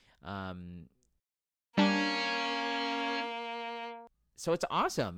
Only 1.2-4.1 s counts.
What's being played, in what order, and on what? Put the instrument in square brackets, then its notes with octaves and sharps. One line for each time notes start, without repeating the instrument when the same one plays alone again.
[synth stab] G3 D4 [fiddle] A#3 [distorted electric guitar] C#4